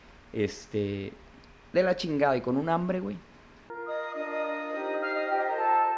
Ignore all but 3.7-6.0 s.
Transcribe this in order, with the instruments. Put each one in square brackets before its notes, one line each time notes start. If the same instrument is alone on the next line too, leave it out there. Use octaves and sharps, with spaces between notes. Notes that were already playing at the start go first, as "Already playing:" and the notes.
Already playing: [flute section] F4 A#4
D#5 D#6
D4 F4 A#4 D#5 D#6
D#5 D#6
D#4 G4 C5
F5 F6
D#5 D#6
F4 G4 C5 G5
D#5
A#4 A#5
A4 A5